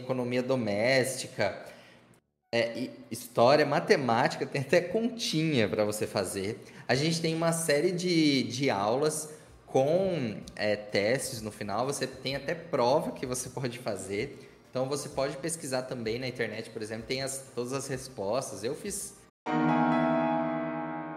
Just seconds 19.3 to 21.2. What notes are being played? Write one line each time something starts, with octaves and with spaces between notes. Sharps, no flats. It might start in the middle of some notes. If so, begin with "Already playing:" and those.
E2 D#3 A#3 F#5 A#5
E5 G#5
E5 G#5